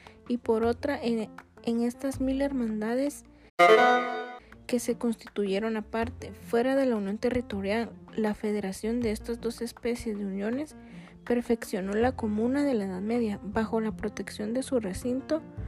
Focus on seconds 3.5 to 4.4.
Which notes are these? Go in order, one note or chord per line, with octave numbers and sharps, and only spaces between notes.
F3
A3
B3